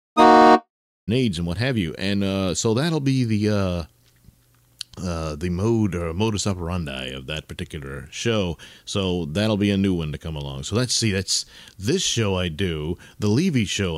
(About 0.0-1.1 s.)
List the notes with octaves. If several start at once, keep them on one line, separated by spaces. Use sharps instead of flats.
A#3 D#4 F#4 D#6